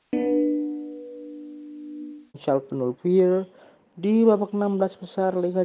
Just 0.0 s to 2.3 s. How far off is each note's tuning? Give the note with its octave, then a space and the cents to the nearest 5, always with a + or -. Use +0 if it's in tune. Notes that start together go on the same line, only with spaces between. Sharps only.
B3 -25 D4 +20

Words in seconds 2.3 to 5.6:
Schalke 04 di babak 16 besar Liga